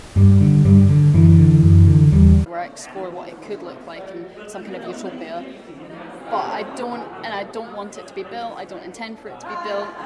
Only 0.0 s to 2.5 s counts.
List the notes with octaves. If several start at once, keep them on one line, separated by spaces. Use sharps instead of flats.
G2 G3
D3
G2 G3
D3
F#2 E3
D3
F#2
D3
E2 G3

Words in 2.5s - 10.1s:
where I explore what it could look like in some kind of utopia. But I don't, and I don't want it to be built. I don't intend for it to be built.